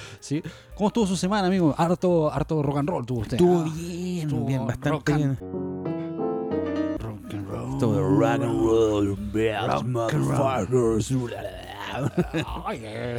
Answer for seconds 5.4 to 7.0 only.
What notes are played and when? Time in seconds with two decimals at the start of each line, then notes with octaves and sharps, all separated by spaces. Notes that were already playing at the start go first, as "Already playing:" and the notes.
Already playing: F#2 F#4
5.53 C#3 F#3
5.85 E3 E4
6.18 A3 C4 F4 A4
6.51 F#2 D#4
6.66 D4
6.76 D#4